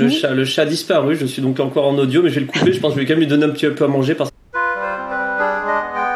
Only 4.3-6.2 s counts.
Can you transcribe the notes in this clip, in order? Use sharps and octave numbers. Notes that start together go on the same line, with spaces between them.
F4 B4
G3
C5
C4
B4
G3
D4 G#4
G#3
D#5
B3
G5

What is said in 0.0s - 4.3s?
Le chat, le chat a disparu. Je suis donc encore en audio, mais je vais le couper. Je pense que je vais quand même lui donner un petit peu à manger parce